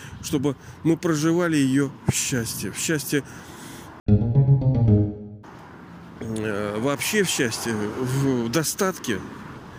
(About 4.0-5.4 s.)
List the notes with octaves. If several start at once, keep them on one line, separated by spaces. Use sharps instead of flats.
G#2
A#2
C#3
C#3
C3
A#2
G#2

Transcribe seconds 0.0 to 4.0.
чтобы мы проживали ее в счастье, в счастье,